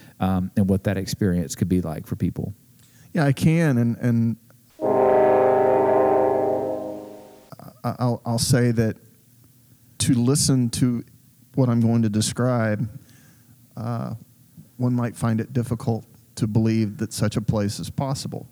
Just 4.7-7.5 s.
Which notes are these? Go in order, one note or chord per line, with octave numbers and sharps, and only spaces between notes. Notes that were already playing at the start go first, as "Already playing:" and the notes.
D2 G#2 C3 D#4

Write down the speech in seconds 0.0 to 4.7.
um, and what that experience could be like for people? Yeah, I can, and and